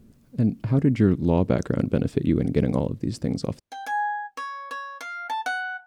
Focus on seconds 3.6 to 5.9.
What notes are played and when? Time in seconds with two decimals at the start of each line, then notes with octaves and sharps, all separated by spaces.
3.72 G5
3.86 G#5
4.37 C#5
4.71 C#5
5.01 F5
5.30 A5
5.46 F#5